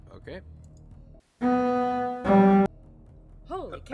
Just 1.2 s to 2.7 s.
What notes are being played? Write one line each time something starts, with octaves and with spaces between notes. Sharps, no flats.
B3
G3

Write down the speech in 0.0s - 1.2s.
Okay.